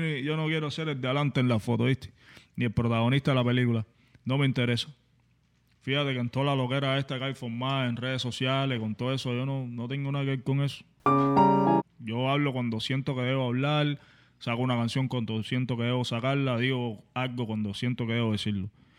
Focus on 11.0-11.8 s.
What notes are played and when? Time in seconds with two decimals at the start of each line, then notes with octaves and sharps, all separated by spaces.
11.06 C#3 D6
11.36 G3 A#5
11.66 E3 G#5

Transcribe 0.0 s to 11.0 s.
yo no quiero ser el de adelante en la foto, ¿viste? Ni el protagonista de la película. No me interesa. Fíjate que en toda la loquera esta que hay formada en redes sociales, con todo eso, yo no, no tengo nada que ver con eso.